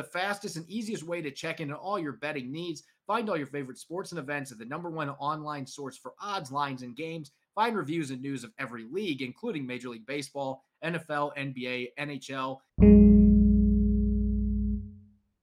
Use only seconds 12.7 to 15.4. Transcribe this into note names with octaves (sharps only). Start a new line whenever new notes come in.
A#1 F#2 G#3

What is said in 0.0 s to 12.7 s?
fastest and easiest way to check in on all your betting needs. Find all your favorite sports and events at the number one online source for odds, lines, and games. Find reviews and news of every league, including Major League Baseball, NFL, NBA, NHL,